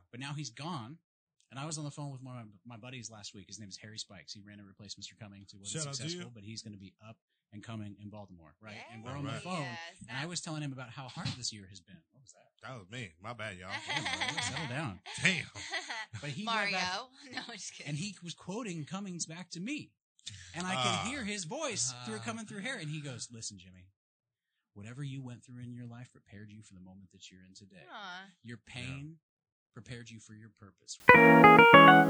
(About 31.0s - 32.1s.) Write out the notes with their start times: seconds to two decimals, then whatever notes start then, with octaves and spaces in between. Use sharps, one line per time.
31.09 B4
31.14 E3 A#3 C#4 A#4
31.44 G#4
31.59 A#4
31.73 E3 G#3 C#4 C#5
31.88 F#5